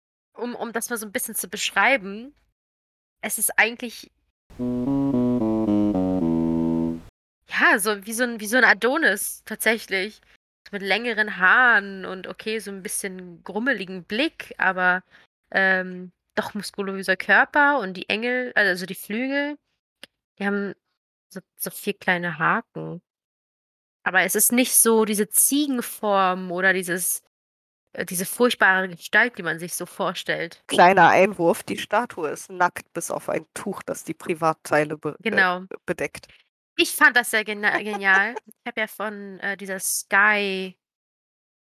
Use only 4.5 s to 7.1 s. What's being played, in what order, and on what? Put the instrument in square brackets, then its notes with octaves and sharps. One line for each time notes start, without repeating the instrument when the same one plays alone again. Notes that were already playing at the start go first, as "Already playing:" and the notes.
[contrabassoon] B2
C#3
B2
A2
G#2
F#2
E2